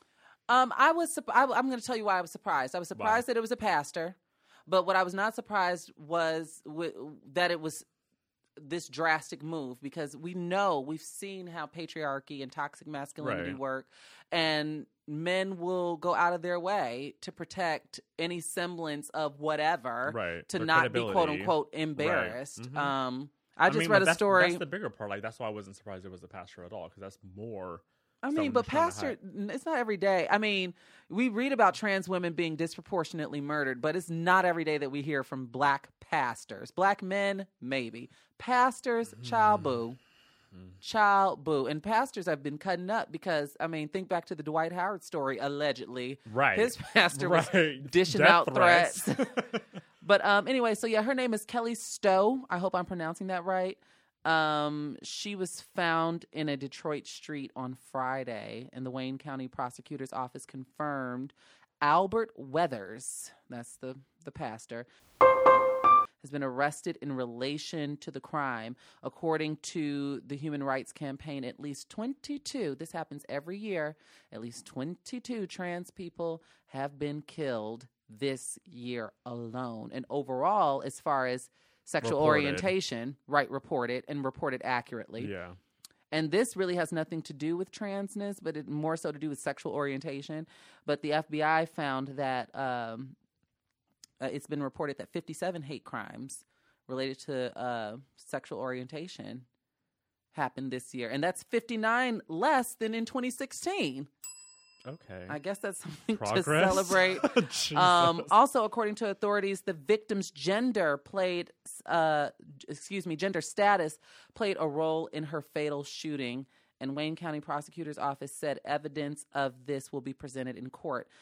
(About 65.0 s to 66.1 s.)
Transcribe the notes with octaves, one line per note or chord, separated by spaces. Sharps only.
C5 C6
C5 C6
D6